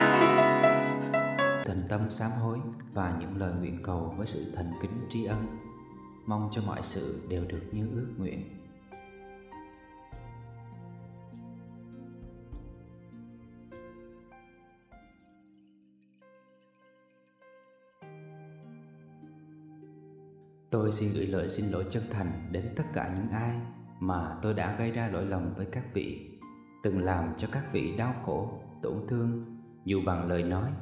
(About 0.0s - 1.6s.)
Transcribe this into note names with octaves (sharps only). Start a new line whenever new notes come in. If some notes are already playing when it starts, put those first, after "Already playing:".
Already playing: C#3 G#3 B3 D#4 E4
F#4
E4
F#4
E5
E5
E5
C#5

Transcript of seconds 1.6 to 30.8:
thành tâm sám hối và những lời nguyện cầu với sự thành kính tri ân. Mong cho mọi sự đều được như ước nguyện. Tôi xin gửi lời xin lỗi chân thành đến tất cả những ai mà tôi đã gây ra lỗi lầm với các vị, từng làm cho các vị đau khổ, tổn thương dù bằng lời nói